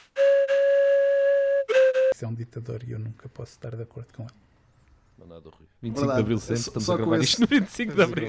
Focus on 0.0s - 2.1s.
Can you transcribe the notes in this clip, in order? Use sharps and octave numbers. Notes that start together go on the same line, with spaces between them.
C#5
C#5
A4
C5
C5